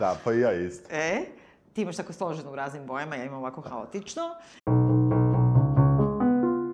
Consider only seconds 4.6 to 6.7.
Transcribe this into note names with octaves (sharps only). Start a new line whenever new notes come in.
B1
B1
B1
B1
C#2
C#2
G#3
B3
F4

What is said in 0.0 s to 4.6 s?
Da, pa i ja isto. E, ti imaš tako složeno u raznim bojama, ja imam ovako haotično.